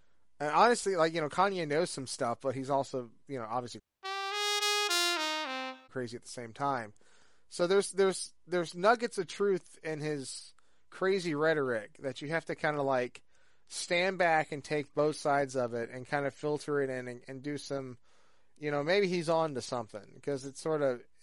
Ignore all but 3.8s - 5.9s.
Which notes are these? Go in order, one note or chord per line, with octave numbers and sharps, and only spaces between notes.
G4
G#4
G#4
F4
D#4
C4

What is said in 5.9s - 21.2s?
crazy at the same time. So there's there's there's nuggets of truth in his crazy rhetoric that you have to kind of like stand back and take both sides of it and kind of filter it in and, and do some, you know, maybe he's on to something because it's sort of,